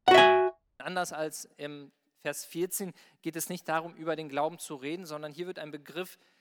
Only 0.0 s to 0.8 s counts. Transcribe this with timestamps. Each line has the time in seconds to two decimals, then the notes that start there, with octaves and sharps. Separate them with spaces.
0.08 F#5
0.11 F#4
0.14 E5
0.18 G#5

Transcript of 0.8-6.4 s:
Anders als im Vers 14 geht es nicht darum, über den Glauben zu reden, sondern hier wird ein Begriff